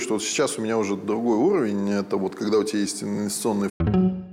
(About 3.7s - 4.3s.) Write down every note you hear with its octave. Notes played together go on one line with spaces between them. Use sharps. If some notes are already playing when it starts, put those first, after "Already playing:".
E2
G#2
F#3